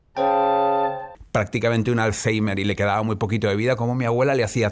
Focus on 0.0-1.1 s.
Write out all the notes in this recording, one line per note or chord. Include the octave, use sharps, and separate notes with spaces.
C#3 C5 G5 A5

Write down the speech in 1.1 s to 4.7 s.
prácticamente un Alzheimer y le quedaba muy poquito de vida, como mi abuela le hacía